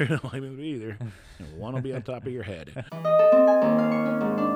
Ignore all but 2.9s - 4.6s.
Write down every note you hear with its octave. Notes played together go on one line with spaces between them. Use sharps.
E3
D#5
A4
C4
G#5
D#2
F5
C#6
C#4
G#2
D4